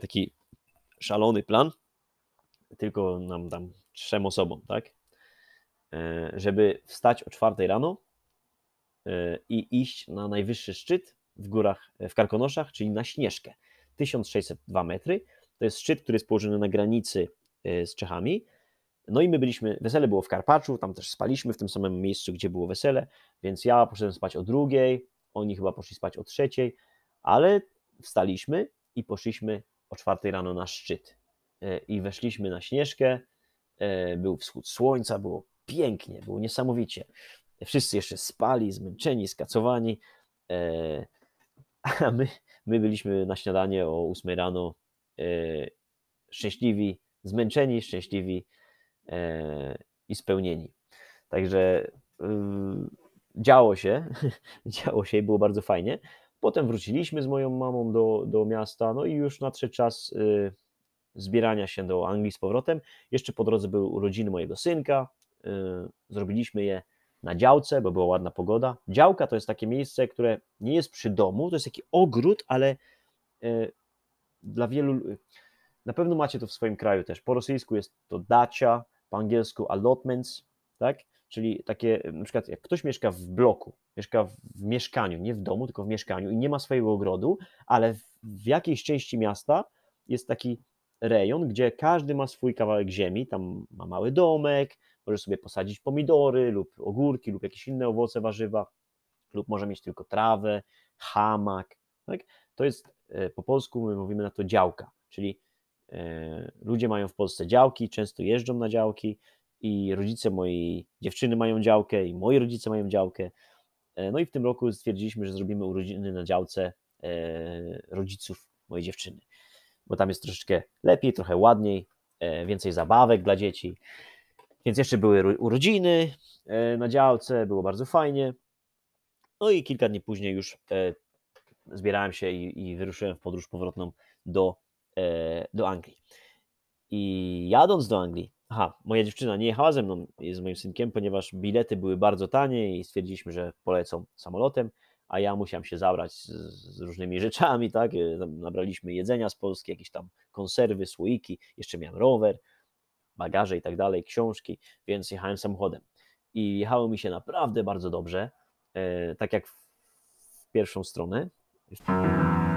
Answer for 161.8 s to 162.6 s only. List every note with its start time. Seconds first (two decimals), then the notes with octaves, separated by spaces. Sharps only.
161.88 F#2
162.04 E2
162.19 E2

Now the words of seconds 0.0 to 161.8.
taki szalony plan, tylko nam tam trzem osobom, tak? E, żeby wstać o czwartej rano e, i iść na najwyższy szczyt w górach, w Karkonoszach, czyli na Śnieżkę. 1602 metry. To jest szczyt, który jest położony na granicy e, z Czechami. No i my byliśmy, wesele było w Karpaczu, tam też spaliśmy w tym samym miejscu, gdzie było wesele, więc ja poszedłem spać o drugiej, oni chyba poszli spać o trzeciej, ale wstaliśmy i poszliśmy o czwartej rano na szczyt. I weszliśmy na Śnieżkę, był wschód słońca, było pięknie, było niesamowicie. Wszyscy jeszcze spali, zmęczeni, skacowani, e, a my, my byliśmy na śniadanie o 8 rano e, szczęśliwi, zmęczeni, szczęśliwi e, i spełnieni. Także działo się, działo się i było bardzo fajnie. Potem wróciliśmy z moją mamą do, do miasta, no i już nadszedł czas zbierania się do Anglii z powrotem. Jeszcze po drodze były urodziny mojego synka, zrobiliśmy je na działce, bo była ładna pogoda. Działka to jest takie miejsce, które nie jest przy domu, to jest taki ogród, ale y, dla wielu, na pewno macie to w swoim kraju też. Po rosyjsku jest to dacia, po angielsku allotments, tak? Czyli takie, na przykład jak ktoś mieszka w bloku, mieszka w mieszkaniu, nie w domu, tylko w mieszkaniu i nie ma swojego ogrodu, ale w jakiejś części miasta jest taki rejon, gdzie każdy ma swój kawałek ziemi, tam ma mały domek, może sobie posadzić pomidory lub ogórki lub jakieś inne owoce, warzywa, lub może mieć tylko trawę, hamak. Tak? To jest e, po polsku, my mówimy na to działka, czyli e, ludzie mają w Polsce działki, często jeżdżą na działki i rodzice mojej dziewczyny mają działkę i moi rodzice mają działkę. E, no i w tym roku stwierdziliśmy, że zrobimy urodziny na działce rodziców mojej dziewczyny, bo tam jest troszeczkę lepiej, trochę ładniej, więcej zabawek dla dzieci. Więc jeszcze były urodziny e, na działce, było bardzo fajnie. No i kilka dni później już e, zbierałem się i, i wyruszyłem w podróż powrotną do, e, do Anglii. I jadąc do Anglii, aha, moja dziewczyna nie jechała ze mną z moim synkiem, ponieważ bilety były bardzo tanie i stwierdziliśmy, że polecą samolotem, a ja musiałem się zabrać z, z różnymi rzeczami, tak? Nabraliśmy jedzenia z Polski, jakieś tam konserwy, słoiki, jeszcze miałem rower bagaże i tak dalej, książki, więc jechałem samochodem. I jechało mi się naprawdę bardzo dobrze, e, tak jak w pierwszą stronę. W